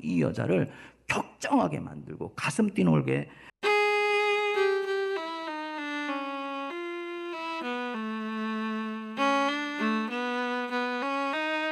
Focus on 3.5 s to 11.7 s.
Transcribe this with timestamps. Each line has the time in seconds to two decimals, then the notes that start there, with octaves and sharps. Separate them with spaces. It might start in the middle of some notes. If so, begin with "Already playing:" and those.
3.63 G#4
4.55 G4
4.86 G4
5.16 E4
5.47 D#4
5.78 D4
6.09 C#4
6.70 F4
7.33 E4
7.63 B3
7.94 A3
9.18 C#4
9.49 D4
9.79 A3
10.10 B3
10.71 B3
11.02 C#4
11.33 D#4